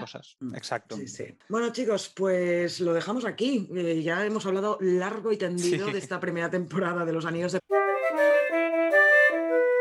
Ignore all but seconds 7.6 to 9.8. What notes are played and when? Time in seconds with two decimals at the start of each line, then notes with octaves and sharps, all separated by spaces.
7.71 G4 D#5
7.86 D5
7.91 C5
8.01 E5
8.11 D#4
8.17 D5
8.31 C5
8.51 E4
8.70 E4
8.90 G4 D5
9.10 C5
9.30 E4
9.49 B4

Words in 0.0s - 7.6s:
cosas. Mm. Exacto. Sí, sí. Bueno, chicos, pues lo dejamos aquí. Eh, ya hemos hablado largo y tendido de esta primera temporada de Los Anillos de